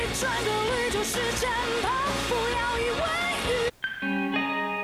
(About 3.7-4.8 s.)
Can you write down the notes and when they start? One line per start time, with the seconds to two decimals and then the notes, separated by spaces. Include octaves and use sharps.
3.84 G6
4.02 G3 C#4
4.34 G#4 D#5 A#5